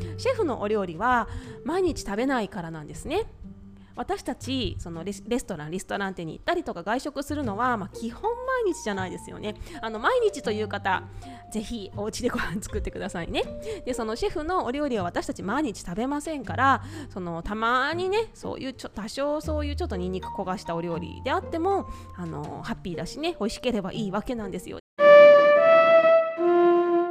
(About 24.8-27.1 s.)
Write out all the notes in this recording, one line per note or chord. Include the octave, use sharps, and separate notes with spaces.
D5
E5
F4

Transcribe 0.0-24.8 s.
シェフのお料理理は毎日食べないからなんですね。私たちそのレストランリストランテに行ったりとか外食するのは、まあ、基本毎日じゃないですよね。あの毎日という方ぜひお家でご飯作ってくださいね。でそのシェフのお料理は私たち毎日食べませんからそのたまにねそういうちょ多少そういうちょっとニンニク焦がしたお料理であってもあのハッピーだしね美味しければいいわけなんですよ。